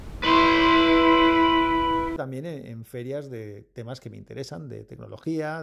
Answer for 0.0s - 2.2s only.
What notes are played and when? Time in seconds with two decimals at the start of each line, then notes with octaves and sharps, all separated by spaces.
0.24 E4 B4 C6